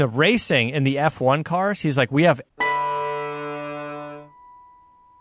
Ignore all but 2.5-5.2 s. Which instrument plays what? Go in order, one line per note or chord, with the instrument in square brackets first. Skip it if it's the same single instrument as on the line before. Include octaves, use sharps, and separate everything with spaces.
[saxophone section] D3 [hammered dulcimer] B5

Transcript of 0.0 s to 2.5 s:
the racing, in the F1 cars, he's like, we have